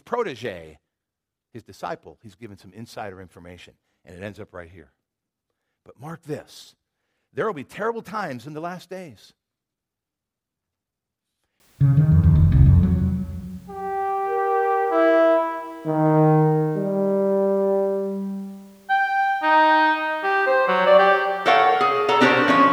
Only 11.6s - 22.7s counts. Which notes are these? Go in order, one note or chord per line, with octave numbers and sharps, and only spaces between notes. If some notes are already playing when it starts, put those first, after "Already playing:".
C#3
D#3
F2
D#2
F1
C2
F2
F#3
G4
A#4
E4
D#3
G3
G5
D#4
G4
C5
F#3
D5
G4
A4 A#4 C#5 F5 F#5
G#4
A4 C#5 F#5 A#5
C4 D4 G4 A#4 C5 C#5
F3 C#4 C#5